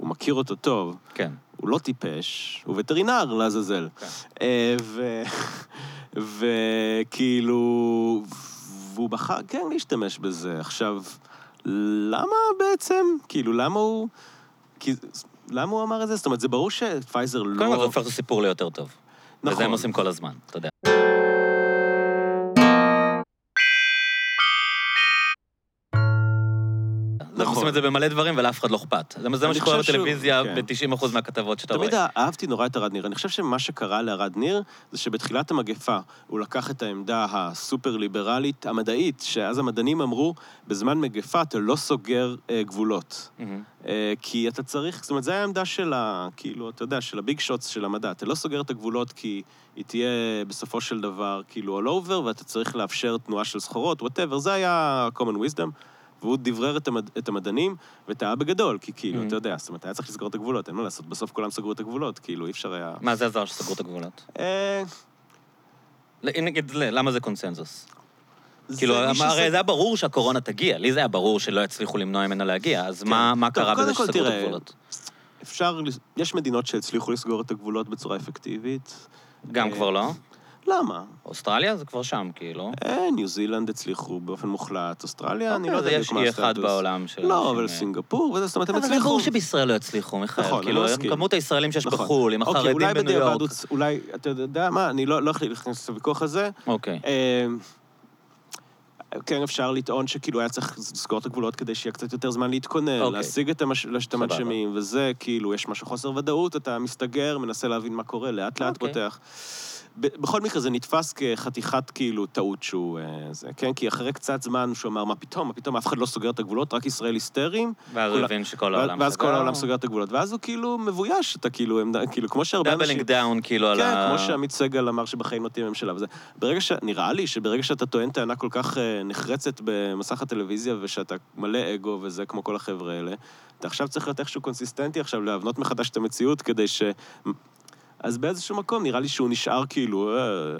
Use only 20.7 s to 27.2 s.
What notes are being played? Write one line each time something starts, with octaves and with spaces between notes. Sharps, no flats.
F#3 G3 A3 C5
F3 A#3 B3 D#5
G6 B6 C7 D7 D#7 F#7
D6 D#6 F6 C#7 G7
A#6 D#7 F7 G7
A2 F6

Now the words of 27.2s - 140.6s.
הם נכון. עושים את זה במלא דברים ולאף אחד לא אכפת. זה מה שקורה בטלוויזיה כן. ב-90% מהכתבות שאתה רואה. תמיד אהבתי נורא את ארד ניר. אני חושב שמה שקרה לארד ניר, זה שבתחילת המגפה הוא לקח את העמדה הסופר-ליברלית המדעית, שאז המדענים אמרו, בזמן מגפה אתה לא סוגר אה, גבולות. אה, כי אתה צריך, זאת אומרת, זו העמדה של ה... כאילו, אתה יודע, של הביג שוטס של המדע. אתה לא סוגר את הגבולות כי היא תהיה בסופו של דבר כאילו all over, ואתה צריך לאפשר תנועה של סחורות, whatever, זה היה common wisdom. והוא דברר את, המד... את המדענים, וטעה בגדול, כי כאילו, Mm. אתה יודע, זאת אומרת, היה צריך לסגור את הגבולות, אין מה לעשות, בסוף כולם סגרו את הגבולות, כאילו, אי אפשר היה... מה זה עזר שסגרו את הגבולות? אה, נגיד, למה זה קונסנזוס? כאילו, הרי זה היה ברור שהקורונה תגיע, לי זה היה ברור שלא יצליחו למנוע ממנה להגיע, אז מה מה קרה בזה שסגרו את הגבולות? אפשר, יש מדינות שהצליחו לסגור את הגבולות בצורה אפקטיבית. גם אה, כבר לא? למה? אוסטרליה זה כבר שם, כאילו. אה, ניו זילנד הצליחו באופן מוחלט, אוסטרליה, אני לא יודע אוקיי, בדיוק מה יש הסטטוס. אי אחד בעולם של... לא, אבל אה, סינגפור, וזה, זאת אומרת, הם אבל הצליחו. ברור שבישראל לא יצליחו, מיכאל. נכון, אני כאילו, מסכים. כמות הישראלים שיש נכון. בחו"ל, עם אוקיי, החרדים אולי בניו בדיעבד יורק. הוא צ- אולי, אתה יודע מה, אני לא לא הולך להיכנס לוויכוח הזה. אוקיי. כן, אפשר לטעון שכאילו היה צריך לסגור את הגבולות כדי שיהיה קצת יותר זמן להתכונן, אוקיי. להשיג את המש-. המנשמים, וזה, כאילו, יש משהו חוסר ודאות, אתה מסתגר, מנסה להבין מה קורה, לאט-לאט אוקיי. פותח. בכל מקרה, זה נתפס כחתיכת כאילו טעות שהוא... אה, זה, כן? כי אחרי קצת זמן שהוא אמר, מה פתאום, מה פתאום, אף אחד לא סוגר את הגבולות, רק ישראל היסטריים. ואז הוא הבין שכל העולם ואז כל סגר. העולם סוגר את הגבולות. ואז הוא כאילו מבויש, אתה כאילו, עמדה- כאילו, כמו שהרבה אנשים... doubling down, כאילו, על כן, ה... כמו שעמית סגל אמר שבחיים לא תהיה ממשלה וזה. ברגע ש... נראה לי שברגע שאתה טוען טענה כל כך אה, נחרצת במסך הטלוויזיה ושאתה מלא אגו וזה כמו כל החבר'ה האלה, אתה עכשיו צריך להיות איכשהו קונסיסטנטי עכשיו, להבנות מחדש את המציאות כדי ש... אז באיזשהו מקום נראה לי שהוא נשאר כאילו, אה,